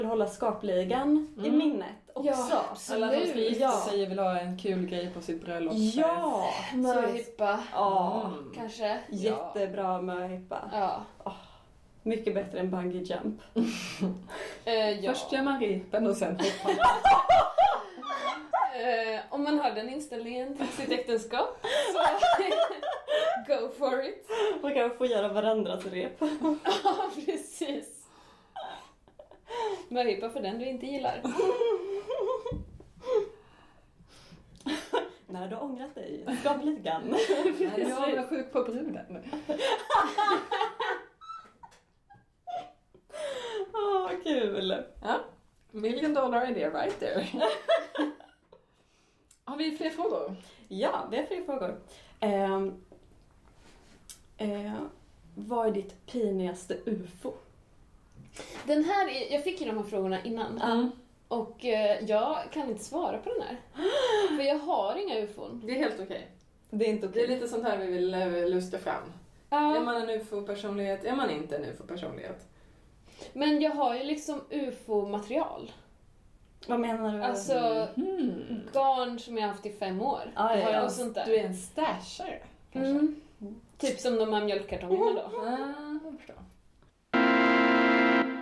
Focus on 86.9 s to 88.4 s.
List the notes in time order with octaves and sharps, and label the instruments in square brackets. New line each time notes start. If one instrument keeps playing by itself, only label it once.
[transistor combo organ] A#3 C4 E4 F4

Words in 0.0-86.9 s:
hålla skapligan i Mm. minnet också. Ja, Alla som ska gifta Ja. sig vill ha en kul grej på sitt bröllop. Ja! Möhippa, Ja. Mm. kanske. Jättebra möhippa. Ja. Mycket bättre än bungee jump. Eh, ja. Först gör man repen och sen hoppar man. Eh, om man har den inställningen till sitt äktenskap, så go for it. Man kan få göra varandras rep. Ja, precis. Möhippa för den du inte gillar. När du har ångrat dig, skapligan. Nej, jag är sjuk på bruden. Åh, kul! Ja. Million dollar idea right there. Har vi fler frågor? Ja, vi har fler frågor. Eh, eh, vad är ditt pinigaste ufo? Den här är, jag fick ju de här frågorna innan Mm. och eh, jag kan inte svara på den här. För jag har inga ufon. Det är helt okej. Det är inte Det är lite sånt här vi vill eh, luska fram. Är Ja, man en ufo-personlighet? Är man inte en ufo-personlighet? Men jag har ju liksom ufo-material. Vad menar du? Alltså Mm. garn som jag har haft i fem år. Ah, ja, har jag ja. sånt där. Du är en stashare, kanske? Mm. Typ som de här mjölkkartongerna då. Ah, jag förstår.